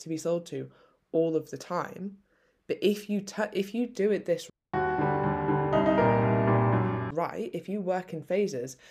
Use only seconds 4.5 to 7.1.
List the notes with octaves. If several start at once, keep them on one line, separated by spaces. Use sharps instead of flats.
D#2 F#4
D3 G3
D#2
D3 G3
C2 D#4
D#4
A#2 G3 A#4
C2
A#2 G3
F#2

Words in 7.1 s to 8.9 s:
right, if you work in phases,